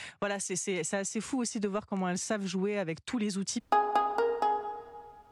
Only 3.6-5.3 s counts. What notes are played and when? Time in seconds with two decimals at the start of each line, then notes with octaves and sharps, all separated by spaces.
3.72 G#4
3.95 G#4
4.18 A#4
4.42 G#4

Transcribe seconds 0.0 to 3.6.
voilà, c'est assez fou aussi de voir comment elles savent jouer avec tous les outils